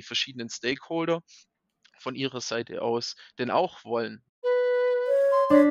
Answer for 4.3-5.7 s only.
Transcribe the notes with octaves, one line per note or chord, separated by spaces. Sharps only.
B4
C#5
C6
D4 C#5 B6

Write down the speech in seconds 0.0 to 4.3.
verschiedenen Stakeholder von ihrer Seite aus denn auch wollen.